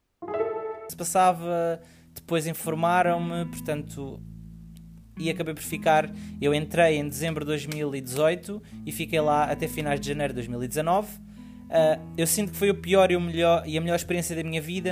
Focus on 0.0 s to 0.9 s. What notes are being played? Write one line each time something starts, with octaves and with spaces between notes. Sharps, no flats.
F4
G#4
E5
A4